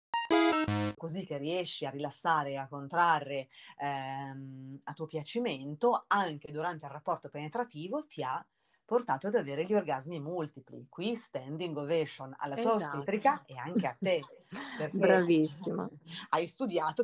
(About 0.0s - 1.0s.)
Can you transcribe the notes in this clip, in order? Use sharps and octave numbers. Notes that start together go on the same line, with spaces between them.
A#5
E4 G#4 F5
D#4 E6
G#2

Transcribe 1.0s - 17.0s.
così che riesci a rilassare e a contrarre ehm, a tuo piacimento, anche durante il rapporto penetrativo ti ha portato ad avere gli orgasmi multipli. Qui standing ovation alla tua esatto. ostetrica e anche a te. Bravissima. Hai studiato,